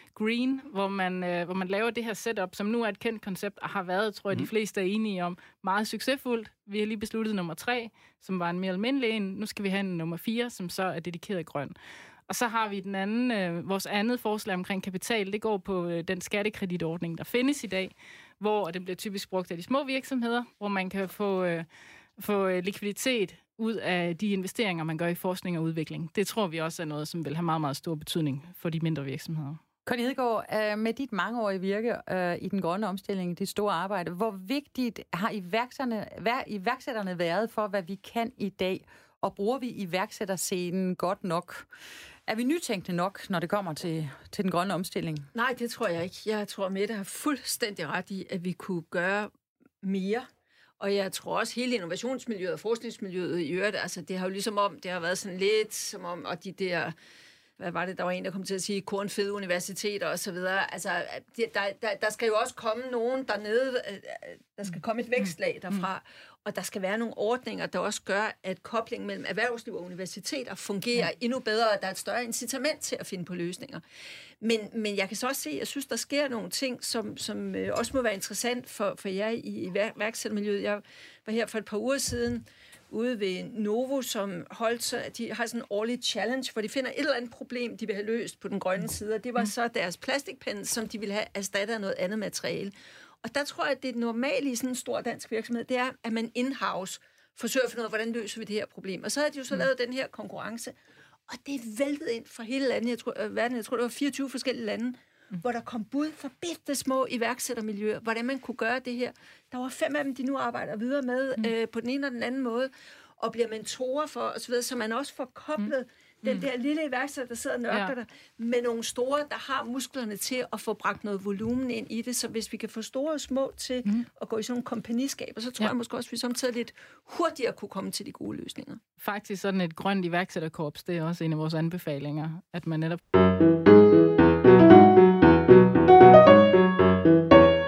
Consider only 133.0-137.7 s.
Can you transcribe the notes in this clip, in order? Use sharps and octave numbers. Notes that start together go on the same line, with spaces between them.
F#2
E3
G#2 G#4
E3
E2
B2 F#3
E4
G#2 F#4
F#3
E2
B2 F#3
E2
F#4
B2 F#3 F#4
D#5
G#2 C#5
F#3
F#2
E3
E2 C#5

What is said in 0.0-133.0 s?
Green, hvor man, øh, hvor man laver det her setup, som nu er et kendt koncept, og har været, tror jeg, mm. de fleste er enige om, meget succesfuldt. Vi har lige besluttet nummer tre, som var en mere almindelig en. Nu skal vi have en nummer fire, som så er dedikeret grøn. Og så har vi den anden, øh, vores andet forslag omkring kapital, det går på øh, den skattekreditordning, der findes i dag, hvor den bliver typisk brugt af de små virksomheder, hvor man kan få, øh, få øh, likviditet ud af de investeringer, man gør i forskning og udvikling. Det tror vi også er noget, som vil have meget, meget stor betydning for de mindre virksomheder. Conny Hedegaard, øh, med dit mangeårige virke øh, i den grønne omstilling, dit store arbejde, hvor vigtigt har iværksætterne, iværksætterne været for, hvad vi kan i dag? Og bruger vi iværksætterscenen godt nok? Er vi nytænkende nok, når det kommer til, til den grønne omstilling? Nej, det tror jeg ikke. Jeg tror, Mette har fuldstændig ret i, at vi kunne gøre mere. Og jeg tror også, hele innovationsmiljøet og forskningsmiljøet i øvrigt, altså det har jo ligesom om, det har været sådan lidt som om, og de der hvad var det, der var en, der kom til at sige, kornfede universiteter og så videre. Altså, der, der, der skal jo også komme nogen dernede, øh, der skal komme et vækstlag derfra, og der skal være nogle ordninger, der også gør, at koblingen mellem erhvervsliv og universiteter fungerer ja. endnu bedre, og der er et større incitament til at finde på løsninger. Men, men jeg kan så også se, at jeg synes, der sker nogle ting, som, som øh, også må være interessant for, for jer i, værksættermiljøet. Jeg var her for et par uger siden, ude ved Novo, som holdt så, de har sådan en årlig challenge, hvor de finder et eller andet problem, de vil have løst på den grønne side, og det var så deres plastikpinde, som de ville have erstattet af noget andet materiale. Og der tror jeg, at det normale i sådan en stor dansk virksomhed, det er, at man in-house forsøger at finde ud af, hvordan løser vi det her problem. Og så har de jo så lavet den her konkurrence, og det er væltet ind fra hele landet. Jeg tror, øh, verden, jeg tror, det var 24 forskellige lande, mm. hvor der kom bud fra bitte små iværksættermiljøer, hvordan man kunne gøre det her. Der var fem af dem, de nu arbejder videre med mm. øh, på den ene og den anden måde, og bliver mentorer for osv., så, så man også får koblet mm den mm. der lille iværksætter, der sidder og nørker ja. der, med nogle store, der har musklerne til at få bragt noget volumen ind i det. Så hvis vi kan få store og små til mm. at gå i sådan nogle kompagniskaber, så tror ja. jeg måske også, at vi samtidig lidt hurtigere kunne komme til de gode løsninger. Faktisk sådan et grønt iværksætterkorps, det er også en af vores anbefalinger, at man netop